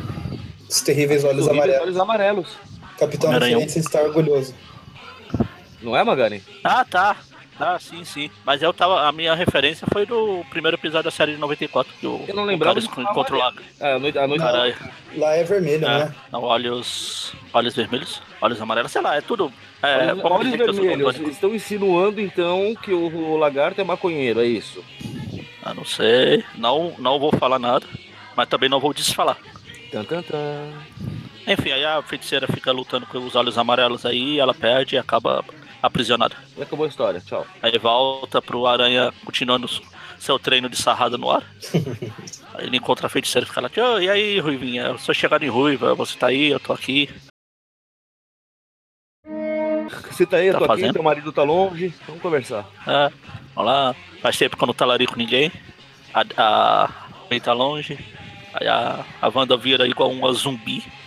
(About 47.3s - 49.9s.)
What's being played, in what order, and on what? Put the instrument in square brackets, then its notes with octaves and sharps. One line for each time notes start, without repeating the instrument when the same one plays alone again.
[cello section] A3 D#4